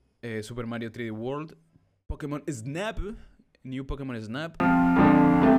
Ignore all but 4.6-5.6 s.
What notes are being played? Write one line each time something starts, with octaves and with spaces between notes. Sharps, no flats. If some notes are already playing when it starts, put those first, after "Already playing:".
Already playing: C3 F3 C4 F4
F2 D3 F3 D4
C3 A3